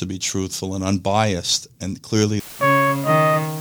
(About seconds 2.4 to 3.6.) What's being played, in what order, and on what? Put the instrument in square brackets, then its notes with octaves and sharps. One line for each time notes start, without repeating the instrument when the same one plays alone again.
[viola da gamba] C#3 [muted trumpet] C#5
[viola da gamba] D#3 [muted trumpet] D#5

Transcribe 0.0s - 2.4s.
to be truthful and unbiased, and clearly